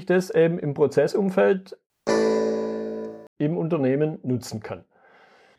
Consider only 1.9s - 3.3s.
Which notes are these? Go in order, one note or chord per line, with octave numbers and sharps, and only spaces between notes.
A1 A2 D4 B5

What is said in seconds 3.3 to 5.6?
im Unternehmen nutzen kann?